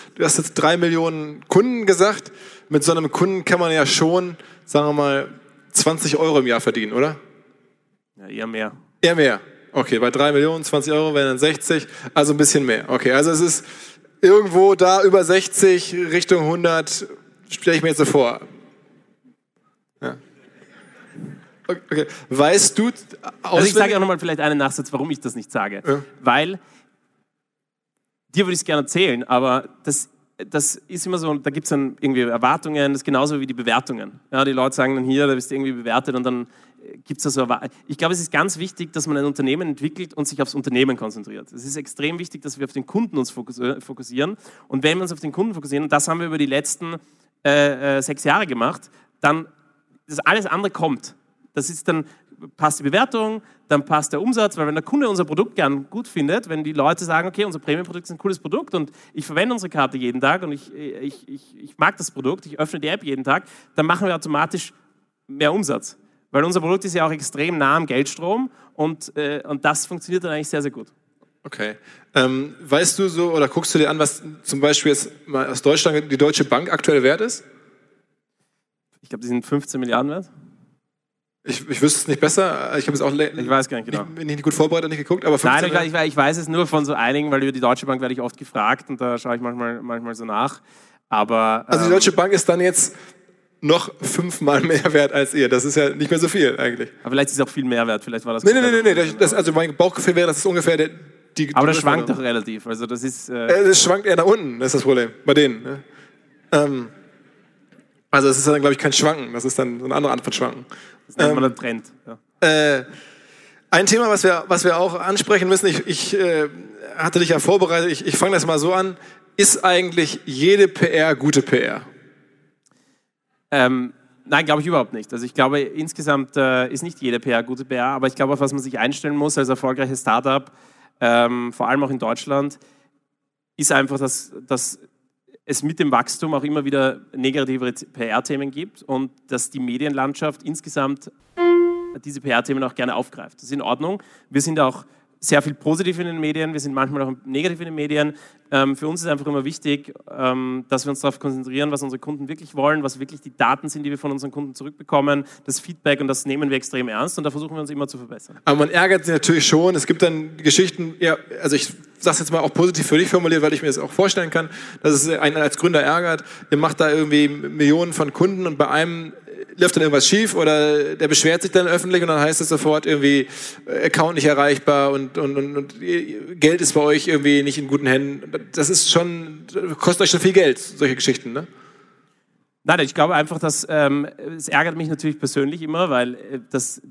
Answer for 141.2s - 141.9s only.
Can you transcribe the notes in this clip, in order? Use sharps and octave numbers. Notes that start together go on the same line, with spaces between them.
F4